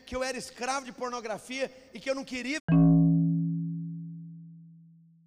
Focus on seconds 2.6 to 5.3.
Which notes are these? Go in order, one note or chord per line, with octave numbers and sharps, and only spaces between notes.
E3 C#4